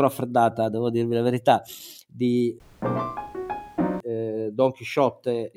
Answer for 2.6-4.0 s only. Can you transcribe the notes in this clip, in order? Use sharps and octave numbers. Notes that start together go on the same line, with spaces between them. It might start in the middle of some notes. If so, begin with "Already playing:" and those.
B1 A#2 C#3 C5 D6
E5 C6 D6
G#5
F#4
G#5
F#3 C4 D4 D#4 F4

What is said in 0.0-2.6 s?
raffreddata, devo dirvi la verità, di